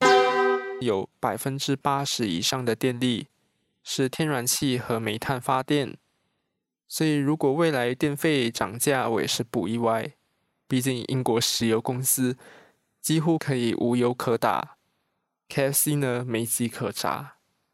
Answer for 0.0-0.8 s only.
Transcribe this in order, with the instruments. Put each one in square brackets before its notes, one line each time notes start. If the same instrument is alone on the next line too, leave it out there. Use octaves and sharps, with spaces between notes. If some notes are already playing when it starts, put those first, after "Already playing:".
[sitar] B3 G4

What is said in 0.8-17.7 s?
有百分之八十以上的电力是天然气和煤炭发电，所以如果未来电费涨价，我也是不意外。毕竟英国石油公司几乎可以无油可打，KFC 呢没鸡可炸，